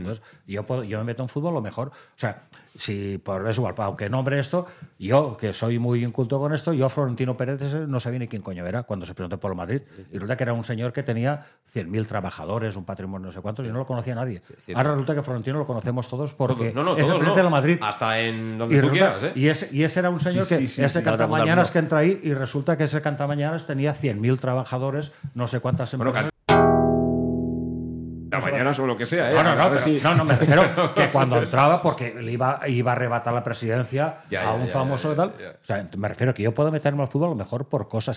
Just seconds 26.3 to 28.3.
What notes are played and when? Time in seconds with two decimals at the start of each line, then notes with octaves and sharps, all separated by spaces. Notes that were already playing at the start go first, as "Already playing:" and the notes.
26.49 E2 B2 G4